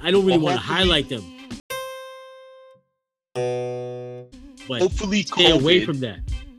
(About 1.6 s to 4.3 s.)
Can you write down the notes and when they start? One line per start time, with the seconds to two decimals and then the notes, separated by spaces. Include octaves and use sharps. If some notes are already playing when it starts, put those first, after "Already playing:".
1.70 C5
3.36 B2